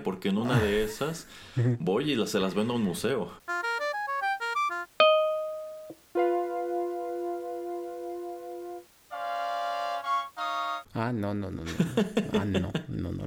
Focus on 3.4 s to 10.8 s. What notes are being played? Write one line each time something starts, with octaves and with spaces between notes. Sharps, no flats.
F4
A#4
D5
G#5
C#5
G5
A#4
D6
F4
D#5
F4 B4 F5
C#4 C5 D5 F5
C#4 F5 C#6
D#4 C#5 F5 C#6 D#6